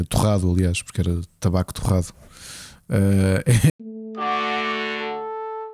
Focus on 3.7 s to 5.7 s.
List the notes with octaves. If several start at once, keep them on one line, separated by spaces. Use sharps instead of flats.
A3
D3 F#4 D6
A4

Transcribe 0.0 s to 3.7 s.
torrado, aliás, porque era tabaco torrado. Uh,